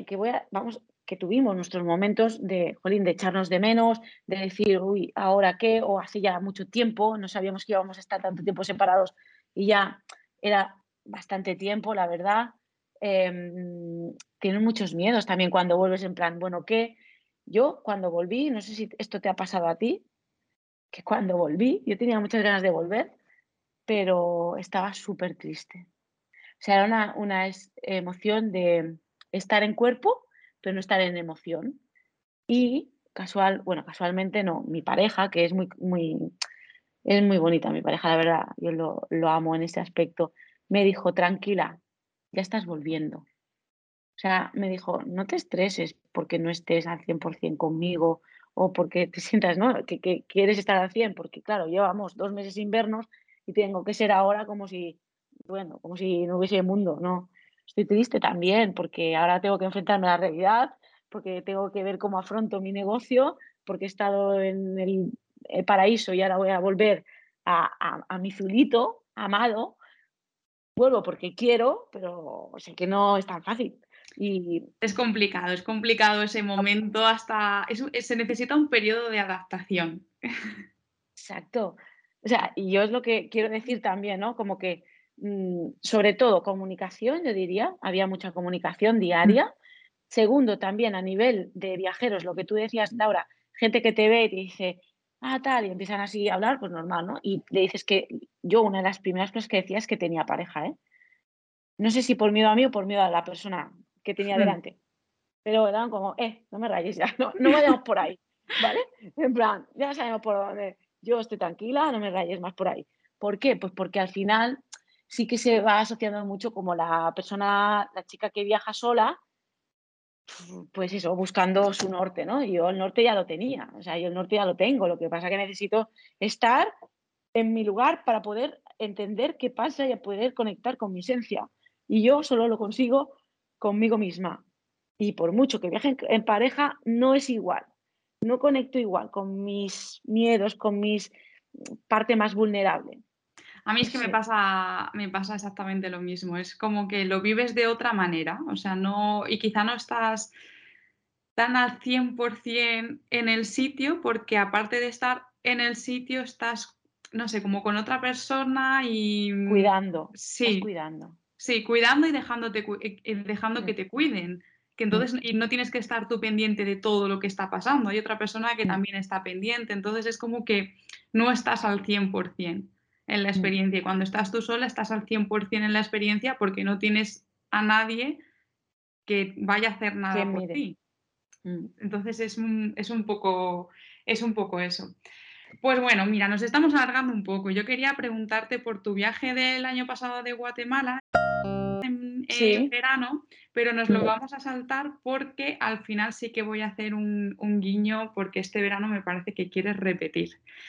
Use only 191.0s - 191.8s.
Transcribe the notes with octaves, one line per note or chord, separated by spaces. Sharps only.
C2 D#5 F5
G3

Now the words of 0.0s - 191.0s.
que voy a, vamos, que tuvimos nuestros momentos de, jolín, de echarnos de menos, de decir, uy, ¿ahora qué? O hace ya mucho tiempo, no sabíamos que íbamos a estar tanto tiempo separados y ya era bastante tiempo, la verdad. Em, tienen muchos miedos también cuando vuelves en plan, bueno, ¿qué? Yo cuando volví, no sé si esto te ha pasado a ti, que cuando volví, yo tenía muchas ganas de volver, pero estaba súper triste. O sea, era una, una emoción de estar en cuerpo, pero no estar en emoción. Y casual, bueno, casualmente no, mi pareja, que es muy, muy, es muy bonita, mi pareja, la verdad, yo lo, lo amo en ese aspecto, me dijo, tranquila, ya estás volviendo. O sea, me dijo, no te estreses porque no estés al 100% conmigo o porque te sientas, ¿no? Que, quieres estar al 100, porque claro, llevamos dos meses sin vernos y tengo que ser ahora como si, bueno, como si no hubiese mundo, ¿no? Estoy triste también porque ahora tengo que enfrentarme a la realidad, porque tengo que ver cómo afronto mi negocio, porque he estado en el, paraíso y ahora voy a volver a, a, mi zulito amado. Vuelvo porque quiero, pero sé que no es tan fácil. Y... Es complicado, es complicado ese momento hasta... se necesita un periodo de adaptación. Exacto. O sea, y yo es lo que quiero decir también, ¿no? Como que Mm, sobre todo comunicación, yo diría, había mucha comunicación diaria. Segundo, también a nivel de viajeros, lo que tú decías, Laura, gente que te ve y te dice, ah, tal, y empiezan así a hablar, pues normal, ¿no? Y le dices que yo una de las primeras cosas que decía es que tenía pareja, ¿eh? No sé si por miedo a mí o por miedo a la persona que tenía hmm. delante, pero eran como, eh, no me rayes ya, no, no vayamos por ahí, ¿vale? En plan, ya sabemos por dónde, yo estoy tranquila, no me rayes más por ahí. ¿Por qué? Pues porque al final sí que se va asociando mucho como la persona, la chica que viaja sola, pues eso, buscando su norte, ¿no? Yo el norte ya lo tenía, o sea, yo el norte ya lo tengo, lo que pasa es que necesito estar en mi lugar para poder entender qué pasa y poder conectar con mi esencia. Y yo solo lo consigo conmigo misma. Y por mucho que viaje en pareja, no es igual. No conecto igual con mis miedos, con mis parte más vulnerable. A mí es que me pasa, me pasa exactamente lo mismo. Es como que lo vives de otra manera. O sea, no. Y quizá no estás tan al 100% en el sitio, porque aparte de estar en el sitio, estás, no sé, como con otra persona y. Cuidando. Sí. cuidando. Sí, cuidando y dejándote, dejando mm. que te cuiden. Que entonces y no tienes que estar tú pendiente de todo lo que está pasando. Hay otra persona que también está pendiente. Entonces es como que no estás al 100% en la experiencia. Y cuando estás tú sola, estás al 100% en la experiencia porque no tienes a nadie que vaya a hacer nada por ti. Mm. Entonces es un, es, un poco, es un poco eso. Pues bueno, mira, nos estamos alargando un poco. Yo quería preguntarte por tu viaje del año pasado de Guatemala